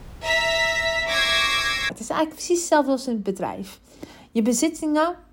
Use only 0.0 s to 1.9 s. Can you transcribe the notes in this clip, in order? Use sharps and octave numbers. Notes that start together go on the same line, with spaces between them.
E5 A#5 B6
C#6 D6 E6 G#6 A#6 C7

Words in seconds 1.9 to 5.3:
Het is eigenlijk precies hetzelfde als in het bedrijf. Je bezittingen